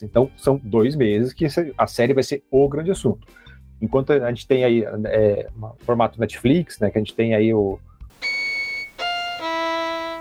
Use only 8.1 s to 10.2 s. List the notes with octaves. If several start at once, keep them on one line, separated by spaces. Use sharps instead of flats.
C#7
F5
E4